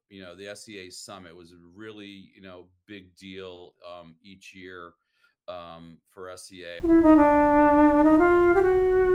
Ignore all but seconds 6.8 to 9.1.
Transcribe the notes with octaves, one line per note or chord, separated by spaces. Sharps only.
F4
E4
D#4
D4
D#4
F4
G4
F#4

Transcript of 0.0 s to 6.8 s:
You know, the SEA summit was a really you know big deal um, each year. Um, for SEA.